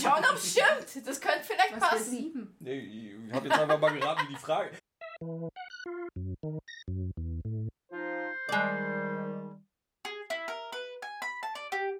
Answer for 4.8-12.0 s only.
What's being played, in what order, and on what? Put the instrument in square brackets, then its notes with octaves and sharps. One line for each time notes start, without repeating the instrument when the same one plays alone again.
[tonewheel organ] E5
E3
F#5
F#6
F4
F#2
D#3
A#6
F#2
E2
A2
[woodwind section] F3 D#4 F4 [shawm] C5
[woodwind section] D#3 G3 [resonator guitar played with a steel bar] G#3 D5
[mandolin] G#4
E4
A#4
B4
G#5
B5
A5
D5
G4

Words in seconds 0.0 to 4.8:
schauen, ob es stimmt. Das könnte vielleicht Was passen. sieben? Nee, Ich habe jetzt einfach mal geraten, wie die Frage.